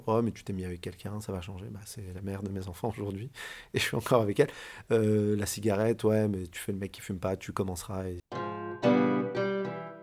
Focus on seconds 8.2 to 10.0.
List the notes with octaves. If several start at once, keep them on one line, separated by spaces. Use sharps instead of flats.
G#2 F3
A#2 C#3 E3 G3 B3 D4
G3 G4
E3